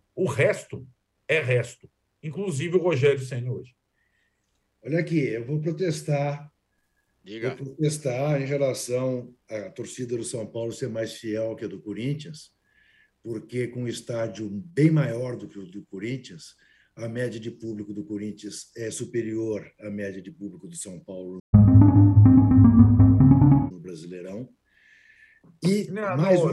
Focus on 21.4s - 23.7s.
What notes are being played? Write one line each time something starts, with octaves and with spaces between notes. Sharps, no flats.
G#2 G#3
C4
G#2
D4
C#4
G#2 D4
G#2
C4
G#2 C#4
C4
G#2
A#3
G#2 B3
G#2 C4
C#3 C4
C#4
C#3 D4
C#4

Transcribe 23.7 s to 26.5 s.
no Brasileirão. E não, mais não, um...